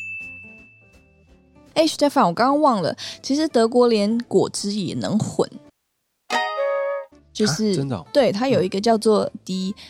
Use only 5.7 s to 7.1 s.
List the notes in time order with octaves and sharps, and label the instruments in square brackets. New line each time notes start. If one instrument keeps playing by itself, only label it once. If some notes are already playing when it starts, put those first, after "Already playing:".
[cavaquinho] G#4 D#5 A#5 [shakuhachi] F#5
[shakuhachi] C#5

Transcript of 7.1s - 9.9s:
就是、啊、真的、哦，对，它有一个叫做 Die